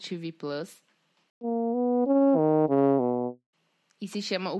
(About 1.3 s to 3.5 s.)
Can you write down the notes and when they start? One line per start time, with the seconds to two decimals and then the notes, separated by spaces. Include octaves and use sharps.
1.43 A#3
1.74 B3
2.06 C#4
2.37 D#3
2.69 C#3
3.00 B2